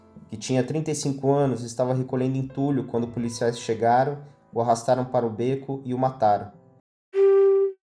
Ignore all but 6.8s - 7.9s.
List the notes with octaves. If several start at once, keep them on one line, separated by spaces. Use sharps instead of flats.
G4